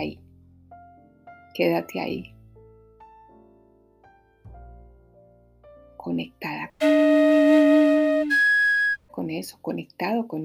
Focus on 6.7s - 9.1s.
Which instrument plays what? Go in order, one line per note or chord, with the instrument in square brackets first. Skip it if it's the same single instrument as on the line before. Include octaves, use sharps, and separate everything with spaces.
[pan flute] D4 [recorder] D#5
[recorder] G#6